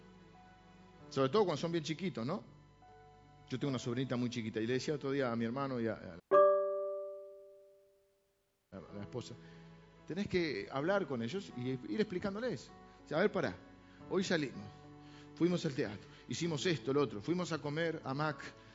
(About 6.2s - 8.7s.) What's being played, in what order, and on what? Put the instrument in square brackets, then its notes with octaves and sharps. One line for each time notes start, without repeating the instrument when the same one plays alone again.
[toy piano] G4 D5 D6